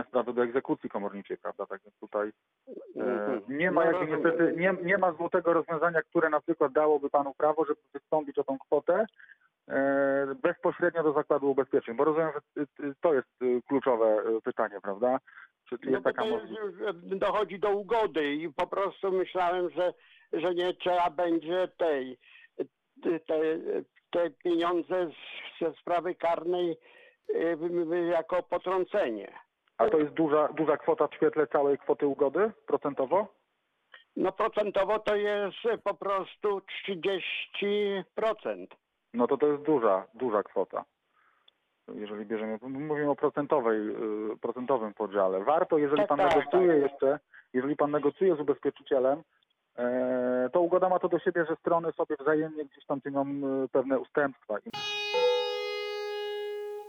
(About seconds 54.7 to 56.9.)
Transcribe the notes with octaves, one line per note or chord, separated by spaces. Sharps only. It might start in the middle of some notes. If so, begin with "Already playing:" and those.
G#4
B4 A5